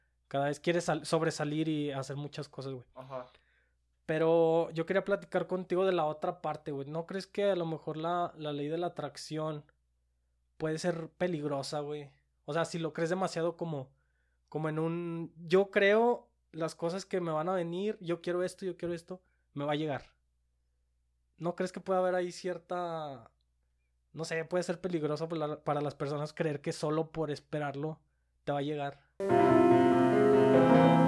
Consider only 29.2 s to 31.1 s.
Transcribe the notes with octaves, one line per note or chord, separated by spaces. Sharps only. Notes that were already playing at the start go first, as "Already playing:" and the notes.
Already playing: G3
C3 F4
E4
C3 F4
C3
C3
G#3
C3
E3 C4
A#3
E3
C4